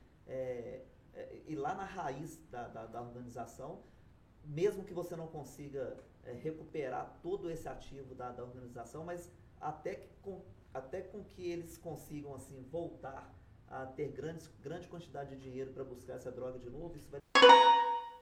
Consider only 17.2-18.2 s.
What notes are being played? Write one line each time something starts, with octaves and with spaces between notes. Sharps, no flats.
C#5
B4
A#5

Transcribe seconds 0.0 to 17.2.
é, é, ir lá na raiz da, da, da organização mesmo que você não consiga é, recuperar todo esse ativo da, da organização, mas até, que com, até com que eles consigam assim voltar a ter grandes, grande quantidade de dinheiro para buscar essa droga de novo, isso vai